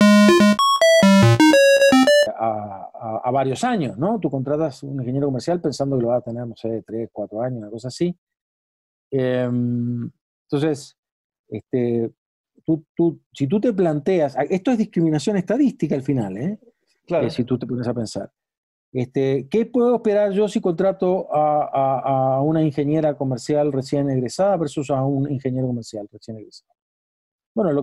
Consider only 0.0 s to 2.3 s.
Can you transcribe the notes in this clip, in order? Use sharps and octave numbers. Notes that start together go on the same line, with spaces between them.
G#3
F4
G#3
C#6
E5
G3
A#2
D#4
C#5
C#5
C4
D5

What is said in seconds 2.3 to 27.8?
a, varios años, ¿no? Tú contratas un ingeniero comercial pensando que lo va a tener, no sé, tres, cuatro años, una cosa así. Em, entonces, este, tú, tú, si tú te planteas, esto es discriminación estadística al final, ¿eh? Claro. Eh, si tú te pones a pensar. Este, ¿Qué puedo esperar yo si contrato a, a, una ingeniera comercial recién egresada versus a un ingeniero comercial recién egresado? Bueno, lo